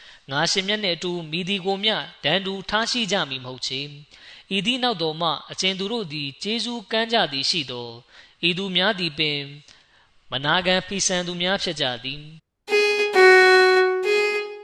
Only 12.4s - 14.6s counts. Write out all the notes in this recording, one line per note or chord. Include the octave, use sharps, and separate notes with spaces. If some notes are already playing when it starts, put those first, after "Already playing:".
G#4
F#4
G#4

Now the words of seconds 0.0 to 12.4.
ငါရှင်မြတ်နှင့်အတူမိဒီကိုမြဒန်တူထားရှိကြမည်မဟုတ်ချေဤသည့်နောက်တော်မှအကျဉ်သူတို့သည်ကျေးဇူးကမ်းကြသည်ရှိသောဤသူများသည်ပင်မနာခံဖီဆန်သူများဖြစ်ကြသည်